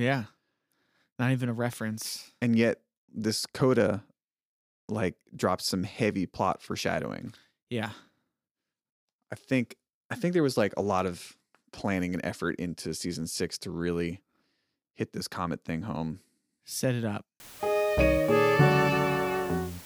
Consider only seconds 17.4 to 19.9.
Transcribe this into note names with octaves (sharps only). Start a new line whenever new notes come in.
G#4 D#5
C2 D#3 C#5 D#7
A#2 G#4 A4 D5
F#1 C#2 D3 F#4
F#4
F2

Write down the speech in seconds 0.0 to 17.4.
Yeah, not even a reference. and yet this coda like drops some heavy plot foreshadowing. Yeah, i think i think there was like a lot of planning and effort into season six to really hit this comet thing home. Set it up.